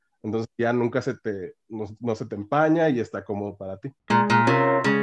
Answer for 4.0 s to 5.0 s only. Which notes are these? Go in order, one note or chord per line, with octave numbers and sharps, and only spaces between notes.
A#2 G#3
A#2
C3 C#4 F4 A#4 C#5
C#3 G#3